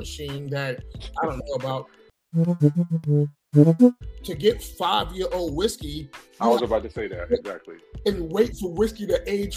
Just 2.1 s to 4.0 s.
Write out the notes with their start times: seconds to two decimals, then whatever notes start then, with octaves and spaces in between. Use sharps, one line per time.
2.34 E3
2.46 F3
2.60 D3
2.75 F3
2.90 E3
3.05 D3
3.54 D3
3.65 E3
3.80 B3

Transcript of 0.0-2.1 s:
machine that I don't know about,